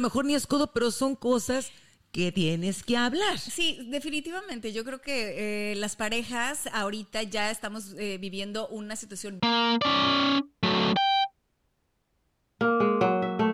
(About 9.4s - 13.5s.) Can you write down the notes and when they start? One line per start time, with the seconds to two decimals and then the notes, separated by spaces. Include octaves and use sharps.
9.43 A#3
9.82 C#4 D5
10.63 F#3 A3
10.97 G5
12.61 A#3
12.80 G#3
13.01 F#3
13.22 E5
13.39 A3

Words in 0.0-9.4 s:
mejor ni es codo, pero son cosas que tienes que hablar. Sí, definitivamente. Yo creo que eh, las parejas ahorita ya estamos eh, viviendo una situación